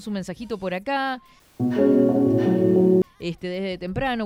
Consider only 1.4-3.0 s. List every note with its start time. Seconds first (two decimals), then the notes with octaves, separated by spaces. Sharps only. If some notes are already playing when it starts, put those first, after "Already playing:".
1.60 B2
1.76 G#3 C#4 F#4
1.92 B2
2.09 G#3 C#4 F#4
2.25 A2
2.43 F#3 A3
2.59 A2
2.76 F#3 A3